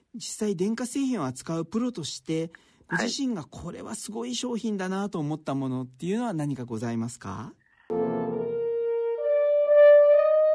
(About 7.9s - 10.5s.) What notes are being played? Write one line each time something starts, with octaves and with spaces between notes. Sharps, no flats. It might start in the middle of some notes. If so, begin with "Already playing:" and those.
Already playing: E2 C3 F3 A#3 A4
A#4
D5
D5
D#5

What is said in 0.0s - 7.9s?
実際電化製品を扱うプロとして、ご自身がこれはすごい商品だなと思ったものっていうのは何かございますか？